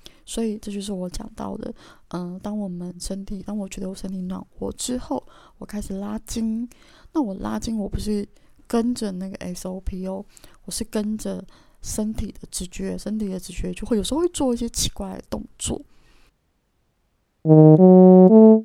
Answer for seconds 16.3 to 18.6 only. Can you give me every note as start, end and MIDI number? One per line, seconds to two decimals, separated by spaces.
17.47 17.77 51
17.79 18.28 54
18.30 18.54 57